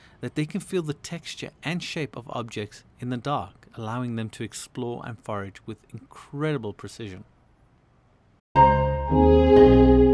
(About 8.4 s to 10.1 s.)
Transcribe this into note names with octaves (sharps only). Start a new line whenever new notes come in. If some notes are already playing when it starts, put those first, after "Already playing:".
C#2 C5 D#5 A#5
D#2 C4 G#4
B1 D#5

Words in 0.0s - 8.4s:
that they can feel the texture and shape of objects in the dark, allowing them to explore and forage with incredible precision.